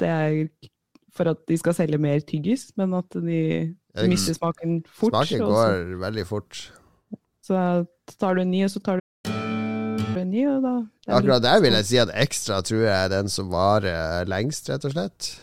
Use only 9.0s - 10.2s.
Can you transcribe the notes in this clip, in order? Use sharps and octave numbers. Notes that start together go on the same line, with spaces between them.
A2 A3 D4
A2 A3